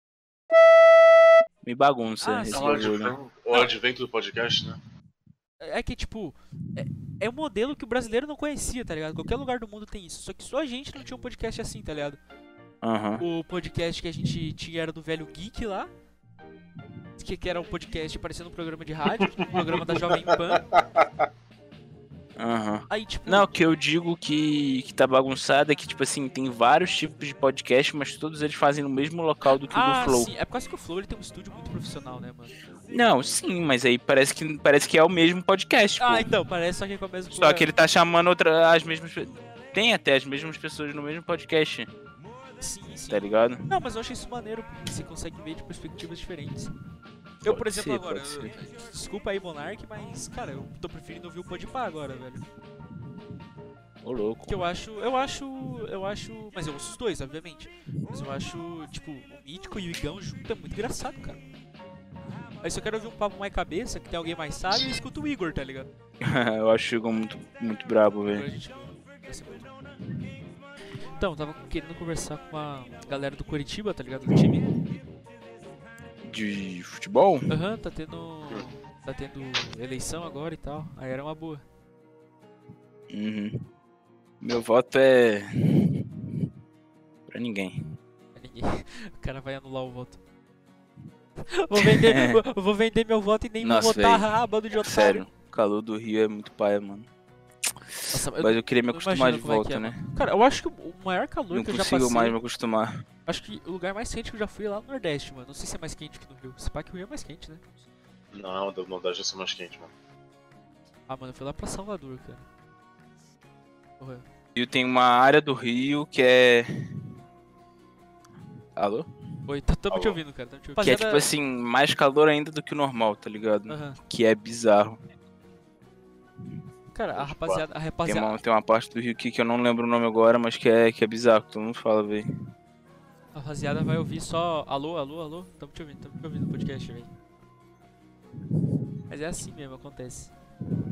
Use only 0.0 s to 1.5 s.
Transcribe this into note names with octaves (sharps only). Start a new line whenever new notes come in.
E5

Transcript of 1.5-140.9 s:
Me bagunça Ah, esse. É o bagulho. advento, o advento do podcast, né? É que, tipo, é, é um modelo que o brasileiro não conhecia, tá ligado? Qualquer lugar do mundo tem isso. Só que só a gente não tinha um podcast assim, tá ligado? Aham. O podcast que a gente tinha era do velho Geek lá. Que, que era um podcast parecendo um programa de rádio, um programa da Jovem Pan. Aham. Aí, tipo. Não, o que eu digo que, que tá bagunçado é que, tipo assim, tem vários tipos de podcast, mas todos eles fazem no mesmo local do que o ah, do Flow. sim. É por causa que o Flow ele tem um estúdio muito profissional, né, mano? Não, sim, mas aí parece que, parece que é o mesmo podcast, pô. Ah, então, parece só que é com a mesma Só que ele tá chamando outra, as mesmas. Tem até as mesmas pessoas no mesmo podcast, Sim, sim. tá ligado? Não, mas eu achei isso maneiro, porque você consegue ver de perspectivas diferentes. Eu, por exemplo, ser, agora, eu- desculpa aí, Monark, mas, cara, eu tô preferindo ouvir o Podpah agora, velho. Ô, louco. Que eu acho, eu acho, eu acho, mas eu ouço os dois, obviamente. Mas eu acho, tipo, o Mítico e o Igão junto é muito engraçado, cara. Aí se eu quero ouvir um papo mais cabeça, que tem alguém mais sábio, eu escuto o Igor, tá ligado? eu acho o Igor muito, muito brabo, velho. Então, eu tava querendo conversar com a galera do Curitiba, tá ligado? Do time. De futebol? Aham, tá tendo. Tá tendo eleição agora e tal. Aí era uma boa. Uhum. Meu voto é. Pra ninguém. Pra ninguém. O cara vai anular o voto. Vou vender, vou- vender meu voto e nem Nossa, vou votar, velho. ah, bando de otário. Sério, o calor do Rio é muito paia, mano. Nossa, eu- Mas eu queria me não acostumar de é volta, é, né? Cara, eu acho que o maior calor Não que eu já consigo passei. mais me acostumar. Acho que o lugar mais quente que eu já fui é lá no Nordeste, mano. Não sei se é mais quente que no Rio. Se pá que o Rio é mais quente, né? Não, da Nordeste vai ser mais quente, mano. Ah, mano, eu fui lá pra Salvador, cara. Porra. Rio tem uma área do Rio que é. Alô? Oi, tá- tamo te ouvindo, cara. Tamo te ouvindo. Que é tipo assim, mais calor ainda do que o normal, tá ligado? Aham. Que é bizarro. Cara, a Pode rapaziada, a Tem rapaziada, uma, tem uma parte do Rio aqui que eu não lembro o nome agora, mas que é, que é bizarro, todo mundo fala, velho. a rapaziada vai ouvir só alô, alô, alô. Tamo te ouvindo, tamo te ouvindo no podcast, velho. Mas é assim mesmo, acontece.